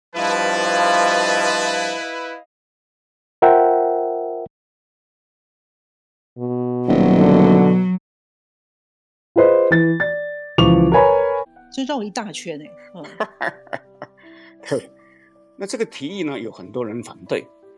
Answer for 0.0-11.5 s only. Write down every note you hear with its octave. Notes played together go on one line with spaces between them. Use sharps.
G2 F3 E4 B4 D#5 F5 A5
F4 A#4 C5 E5 F#5 G5
B2
D#1 F#3
D3
F4 G#4 B4 C5 D#5
E3 A6
D5 A6
C#2 E3 F3 C#6 D6 F7
A#4 B4 C#5 G#5 B5